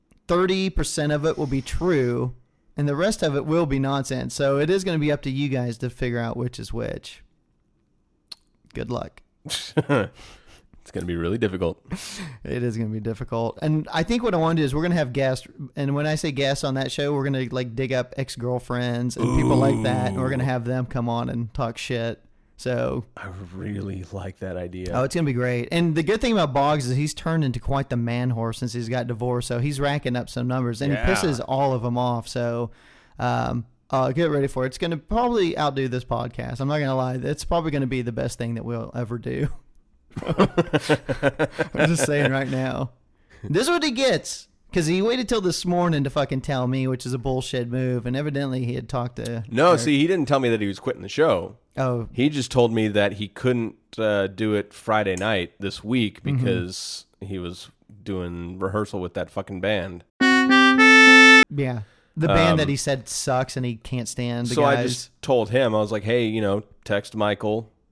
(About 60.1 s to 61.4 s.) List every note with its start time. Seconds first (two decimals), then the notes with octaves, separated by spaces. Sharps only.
60.21 C4 F#4
60.50 C4 G4
60.78 C4 A4
61.07 C4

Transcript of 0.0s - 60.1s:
30% of it will be true, and the rest of it will be nonsense. So it is going to be up to you guys to figure out which is which. Good luck. It's going to be really difficult. It is going to be difficult. And I think what I want to do is we're going to have guests. And when I say guests on that show, we're going to like dig up ex girlfriends and people like that. And we're going to have them come on and talk shit. So, I really like that idea. oh, it's going to be great. And the good thing about Boggs is he's turned into quite the man horse since he's got divorced. So he's racking up some numbers and Yeah. he pisses all of them off. So, um, uh, get ready for it. It's going to probably outdo this podcast. I'm not going to lie. It's probably going to be the best thing that we'll ever do. I'm just saying right now. This is what he gets. Because he waited till this morning to fucking tell me, which is a bullshit move. And evidently he had talked to. no, see, he didn't tell me that he was quitting the show. Oh, He just told me that he couldn't uh, do it Friday night this week Mm-hmm. because he was doing rehearsal with that fucking band.